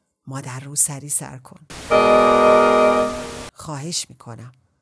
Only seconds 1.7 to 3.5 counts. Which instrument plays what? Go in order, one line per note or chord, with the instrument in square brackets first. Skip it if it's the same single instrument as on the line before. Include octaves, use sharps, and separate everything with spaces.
[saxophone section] B2 G#3 A#4 D5 D#5